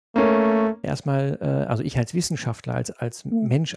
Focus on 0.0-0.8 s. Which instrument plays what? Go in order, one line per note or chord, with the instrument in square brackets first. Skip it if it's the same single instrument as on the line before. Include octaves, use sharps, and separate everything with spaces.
[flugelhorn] A3 [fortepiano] A#3 C#4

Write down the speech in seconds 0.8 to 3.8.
erstmal, äh, also ich als Wissenschaftler, als, als mhm. Mensch